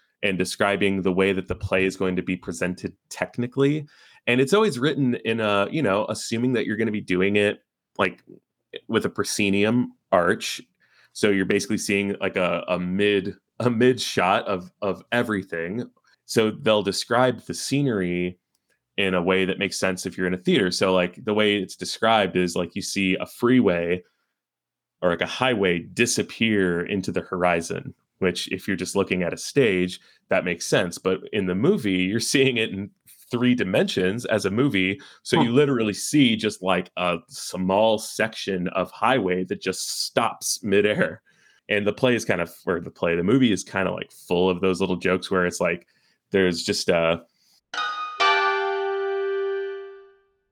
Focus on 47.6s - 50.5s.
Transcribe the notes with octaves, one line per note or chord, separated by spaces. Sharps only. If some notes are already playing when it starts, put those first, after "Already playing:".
D#6 F#6
G4 F5 G5 A5 D6 F#6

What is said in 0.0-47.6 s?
and describing the way that the play is going to be presented technically. And it's always written in a you know assuming that you're going to be doing it like with a proscenium arch. So you're basically seeing like a, a mid a mid shot of of everything so they'll describe the scenery in a way that makes sense if you're in a theater. So like the way it's described is like you see a freeway or like a highway disappear into the horizon, which if you're just looking at a stage, that makes sense. But in the movie, you're seeing it in three dimensions as a movie. So Huh. you literally see just like a small section of highway that just stops midair. And the play is kind of, or the play, the movie is kind of like full of those little jokes where it's like there's just a,